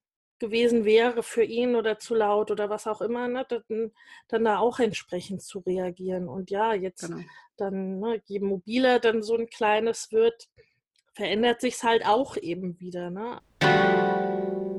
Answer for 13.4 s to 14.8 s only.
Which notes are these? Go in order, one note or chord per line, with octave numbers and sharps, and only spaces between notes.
F3 G3 A3 F#4 B5